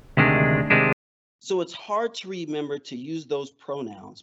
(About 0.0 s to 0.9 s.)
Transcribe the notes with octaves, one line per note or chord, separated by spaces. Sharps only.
D2 C3 D#3 G#3 D4
C3 D#3 G#3 D4